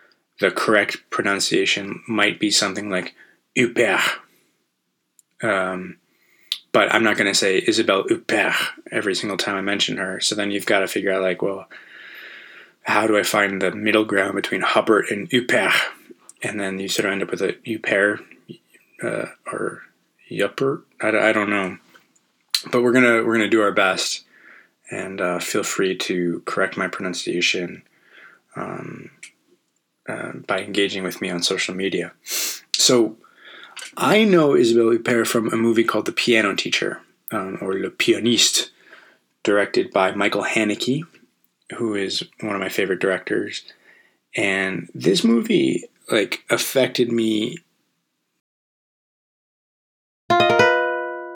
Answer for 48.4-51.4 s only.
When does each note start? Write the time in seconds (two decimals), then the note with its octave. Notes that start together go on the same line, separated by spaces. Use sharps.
50.30 F4
50.40 D#5
50.50 A#4
50.59 B4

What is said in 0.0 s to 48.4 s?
the correct pronunciation might be something like Huppert. Um, but I'm not going to say Isabelle Huppert every single time I mention her. So then you've got to figure out like, well, how do I find the middle ground between Huppert and Huppert? And then you sort of end up with a Huppert uh, or Yupper. I, I don't know, but we're gonna we're gonna do our best, and uh, feel free to correct my pronunciation um, uh, by engaging with me on social media. So I know Isabelle Huppert from a movie called The Piano Teacher um, or Le Pianiste, directed by Michael Haneke, who is one of my favorite directors. And this movie like affected me